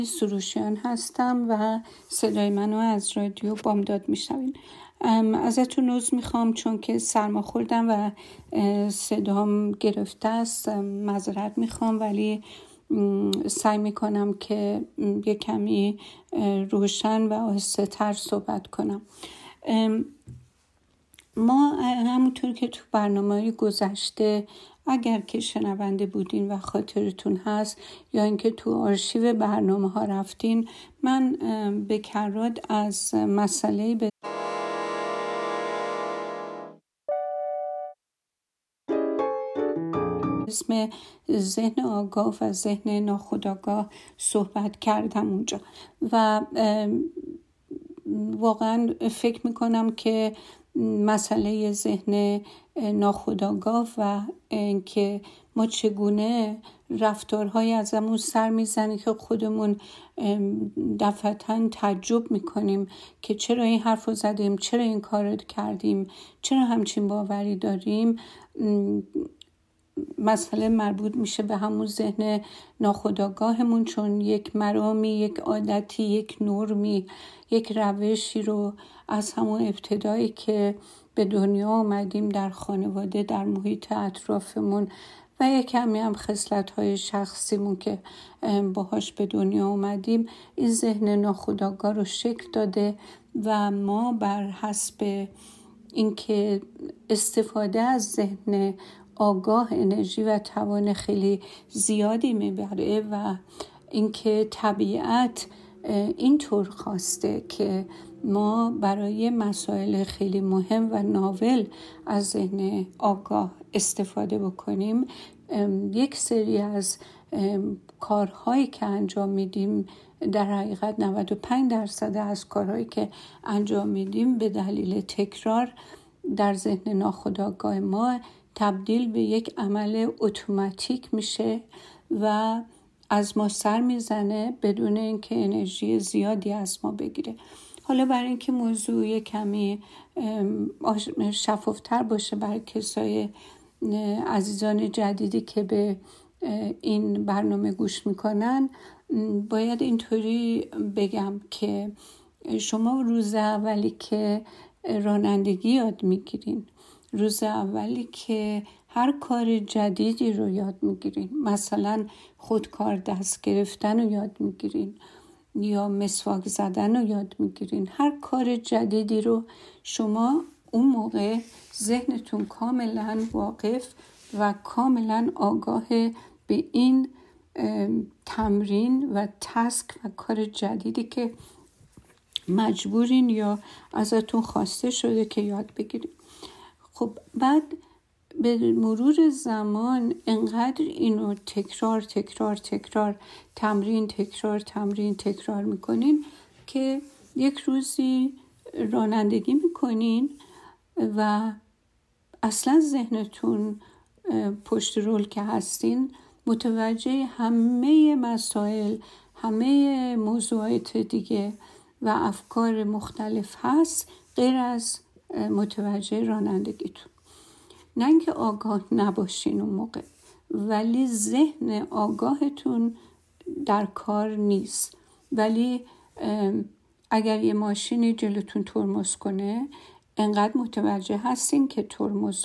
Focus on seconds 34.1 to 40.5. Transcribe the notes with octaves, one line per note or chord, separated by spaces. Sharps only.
E3 G#3 A#3 D4 E4 F4
D5 F#5
C#4 E4 G4 G#4 D5 D#5
A4 C5 G#5 C#6
D4 F#4 G#4 A4 D5
E3
A#1 F2 G#4 D6
E1 F#2 D#3 D6